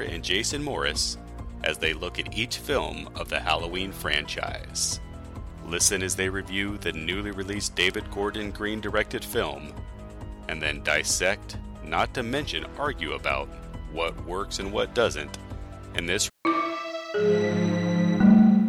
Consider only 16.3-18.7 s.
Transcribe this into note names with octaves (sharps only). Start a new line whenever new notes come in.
E4 E5 D6
G#2 F3 G#4 B6
G3 A3